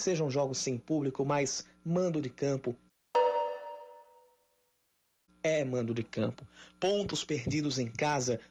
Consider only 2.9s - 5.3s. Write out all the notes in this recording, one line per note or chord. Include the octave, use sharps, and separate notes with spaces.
B4 D5 A#5